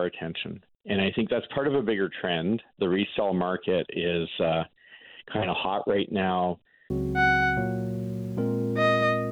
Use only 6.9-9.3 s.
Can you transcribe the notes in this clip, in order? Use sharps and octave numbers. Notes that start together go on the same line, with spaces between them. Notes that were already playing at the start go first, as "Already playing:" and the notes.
Already playing: C#2 C#3 F#3 C4 F#4
F#5
A#2 F#3 A#3
A#2 G#3 C4 F4 A#4
D#5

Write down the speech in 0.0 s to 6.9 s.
attention. And I think that's part of a bigger trend. The resale market is uh, kind of hot right now,